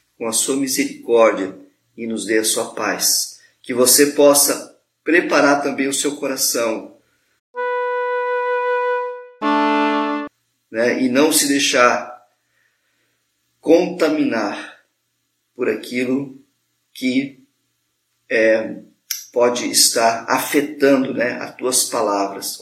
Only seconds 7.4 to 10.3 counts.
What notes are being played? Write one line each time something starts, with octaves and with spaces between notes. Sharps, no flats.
B4
A3 D4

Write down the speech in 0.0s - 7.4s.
com a sua misericórdia e nos dê a sua paz. Que você possa preparar também o seu coração